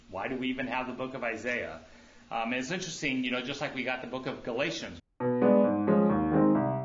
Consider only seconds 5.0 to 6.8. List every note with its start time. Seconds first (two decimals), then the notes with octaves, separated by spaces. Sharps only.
5.20 B2
5.42 G#3 B3 D4
5.64 G#2
5.87 F3 G#3 C#4
6.10 D#2
6.32 D#3 G#3 C4 D#4
6.55 C2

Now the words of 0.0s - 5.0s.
Why do we even have the book of Isaiah? Um, it's interesting, you know, just like we got the book of Galatians.